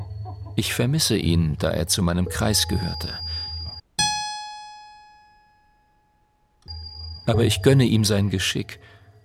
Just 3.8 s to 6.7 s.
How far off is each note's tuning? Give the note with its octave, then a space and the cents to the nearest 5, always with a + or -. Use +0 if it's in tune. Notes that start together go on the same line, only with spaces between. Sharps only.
G#5 +25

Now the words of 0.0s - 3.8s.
Ich vermisse ihn, da er zu meinem Kreis gehörte